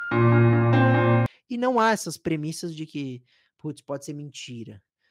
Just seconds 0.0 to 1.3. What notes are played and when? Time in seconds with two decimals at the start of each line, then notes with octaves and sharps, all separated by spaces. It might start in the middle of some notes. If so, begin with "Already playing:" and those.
Already playing: F6
0.11 A#2
0.32 A#2
0.53 A#2
0.73 C4
0.94 A#2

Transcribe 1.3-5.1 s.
e não há essas premissas de que, putz, pode ser mentira.